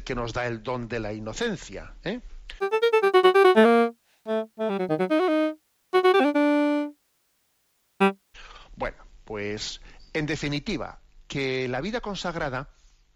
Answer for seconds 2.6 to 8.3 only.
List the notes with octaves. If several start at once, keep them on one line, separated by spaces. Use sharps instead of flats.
G4
A4
A#4
A4
G4
F#4
F#4
G4
F#4
A3
A#3
A3
A3
G3
F#3
D#3
F#3
D#4
F#4
D#4
F#4
F#4
G4
C4
D4
D4
G3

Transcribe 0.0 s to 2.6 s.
que nos da el don de la inocencia. ¿eh?